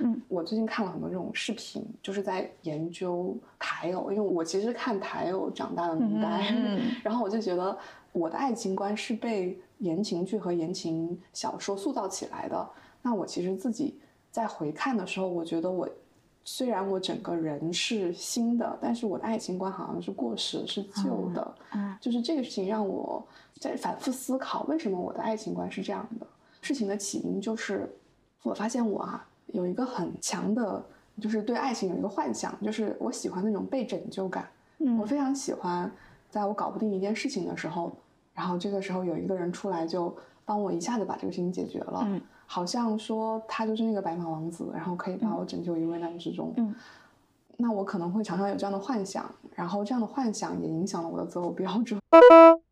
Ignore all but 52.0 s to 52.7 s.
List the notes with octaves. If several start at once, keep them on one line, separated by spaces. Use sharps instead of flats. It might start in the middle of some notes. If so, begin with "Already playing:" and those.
E4
B4
E4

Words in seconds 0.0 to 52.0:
嗯，我最近看了很多这种视频，就是在研究台偶，因为我其实看台偶长大的年代，嗯然后我就觉得我的爱情观是被言情剧和言情小说塑造起来的。那我其实自己。在回看的时候，我觉得我虽然我整个人是新的，但是我的爱情观好像是过时、是旧的。嗯，就是这个事情让我在反复思考，为什么我的爱情观是这样的？事情的起因就是我发现我啊有一个很强的，就是对爱情有一个幻想，就是我喜欢那种被拯救感。嗯，我非常喜欢在我搞不定一件事情的时候，然后这个时候有一个人出来就帮我一下子把这个事情解决了。嗯。好像说他就是那个白马王子，然后可以把我拯救于危难之中。嗯，那我可能会常常有这样的幻想，然后这样的幻想也影响了我的择偶标准。